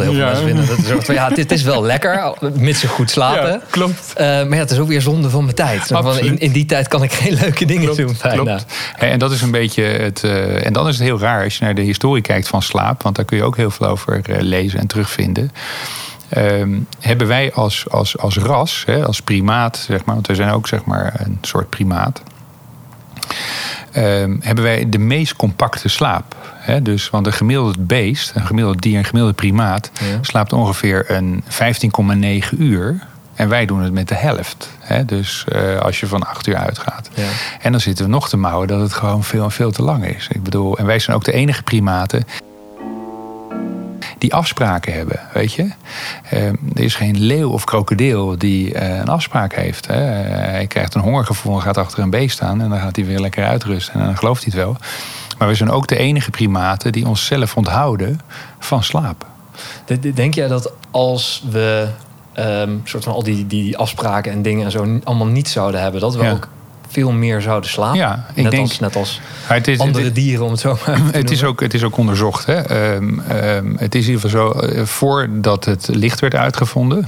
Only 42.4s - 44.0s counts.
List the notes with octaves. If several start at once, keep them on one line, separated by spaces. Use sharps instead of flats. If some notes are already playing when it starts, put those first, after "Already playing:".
Already playing: G#2 B3
A2 A3 C#4 F4
A#2 F#3 A3 C4 E4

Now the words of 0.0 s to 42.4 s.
Heel veel Ja. mensen vinden dat het, ja, het is wel lekker, mits ze goed slapen. Ja, klopt. Eh, maar ja, het is ook weer zonde van mijn tijd. Van, Absoluut. in, in die tijd kan ik geen leuke dingen doen. Klopt. Hè, En dat is een beetje het. eh, en dan is het heel raar als je naar de historie kijkt van slaap, want daar kun je ook heel veel over eh, lezen en terugvinden. Ehm, hebben wij als, als, als ras, hè, als primaat, zeg maar, want we zijn ook zeg maar een soort primaat. Ehm, hebben wij de meest compacte slaap. Dus, want een gemiddeld beest, een gemiddeld dier, een gemiddelde primaat, Ja. slaapt ongeveer een 15,9 uur. En wij doen het met de helft. Hè? Dus eh, als je van 8 uur uitgaat. Ja. En dan zitten we nog te mouwen dat het gewoon veel en veel te lang is. Ik bedoel, en wij zijn ook de enige primaten